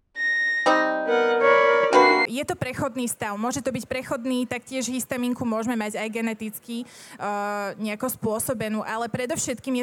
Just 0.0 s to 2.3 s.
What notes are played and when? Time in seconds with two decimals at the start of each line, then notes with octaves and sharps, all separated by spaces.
0.17 A#6
0.66 G3 C4 D#4
1.07 B3 A#4 F#5
1.42 C#5 D5 B5
1.93 C3 A#3 D4 F#4 B4 C7